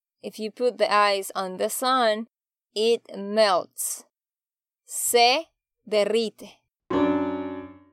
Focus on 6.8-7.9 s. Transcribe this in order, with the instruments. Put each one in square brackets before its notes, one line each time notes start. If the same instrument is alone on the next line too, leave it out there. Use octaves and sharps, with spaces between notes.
[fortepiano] F#2 D4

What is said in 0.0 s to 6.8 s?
If you put the ice on the sun, it melts. Se derrite.